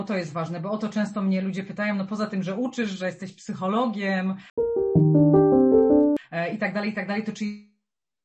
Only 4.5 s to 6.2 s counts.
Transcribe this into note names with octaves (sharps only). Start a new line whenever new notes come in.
A#4
G4
D#3
D4
G4
C4
A4
D4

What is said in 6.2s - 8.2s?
e, i tak dalej, i tak dalej, to czy